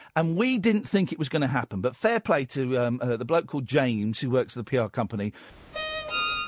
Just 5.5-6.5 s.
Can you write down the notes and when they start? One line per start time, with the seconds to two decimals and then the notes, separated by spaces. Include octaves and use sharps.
5.75 D#5
6.11 D#6 F6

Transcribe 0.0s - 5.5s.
and we didn't think it was going to happen, but fair play to, um, uh, the bloke called James, who works at the PR company,